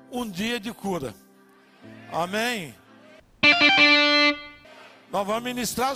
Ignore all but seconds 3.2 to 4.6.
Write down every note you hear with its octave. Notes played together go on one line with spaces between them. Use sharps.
D4
F5
D4
G5
D4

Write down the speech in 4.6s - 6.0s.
Nós vamos ministrar